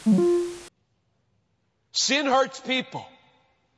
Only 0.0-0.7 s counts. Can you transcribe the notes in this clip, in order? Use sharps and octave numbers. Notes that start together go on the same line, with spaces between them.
A3
F#3
F4